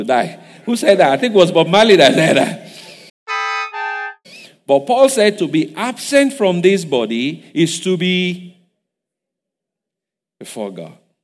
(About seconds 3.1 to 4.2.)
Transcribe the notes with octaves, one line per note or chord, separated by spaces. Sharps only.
A4 G5 B5 D#6
G#4 G5 A5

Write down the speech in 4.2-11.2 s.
But Paul said to be absent from this body is to be before God.